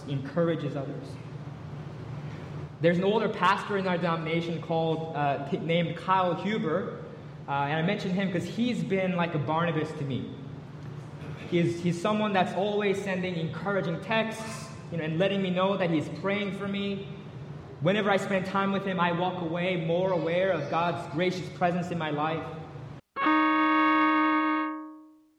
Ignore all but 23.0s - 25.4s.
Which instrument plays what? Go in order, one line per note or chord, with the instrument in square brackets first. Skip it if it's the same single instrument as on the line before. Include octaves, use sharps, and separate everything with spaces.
[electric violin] D#4 C#5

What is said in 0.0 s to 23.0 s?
encourages others. There's an older pastor in our denomination called uh, named Kyle Huber, uh, and I mentioned him because he's been like a Barnabas to me. He's, he's someone that's always sending encouraging texts, you know, and letting me know that he's praying for me. Whenever I spend time with him, I walk away more aware of God's gracious presence in my life.